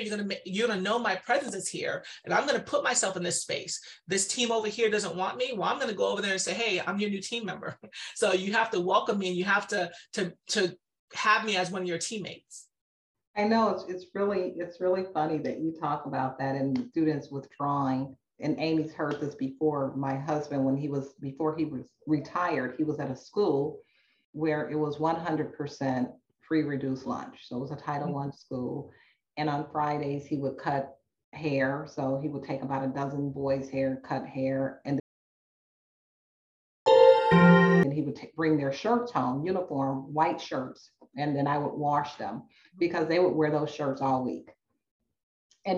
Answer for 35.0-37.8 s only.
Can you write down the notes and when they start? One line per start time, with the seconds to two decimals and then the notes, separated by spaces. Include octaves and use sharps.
36.86 A#4 C5 A5
37.31 F3 G4 A#6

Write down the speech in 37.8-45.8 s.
then he would t- bring their shirts home, uniform, white shirts. And then I would wash them because they would wear those shirts all week. And